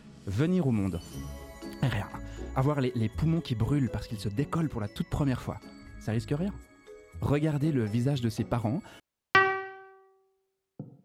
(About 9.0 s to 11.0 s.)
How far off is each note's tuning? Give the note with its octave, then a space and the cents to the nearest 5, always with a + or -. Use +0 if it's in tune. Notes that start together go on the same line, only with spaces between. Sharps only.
G4 -35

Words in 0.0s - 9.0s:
Venir au monde, rien. Avoir les, poumons qui brûlent parce qu'ils se décollent pour la toute première fois, ça risque rien. Regarder le visage de ses parents,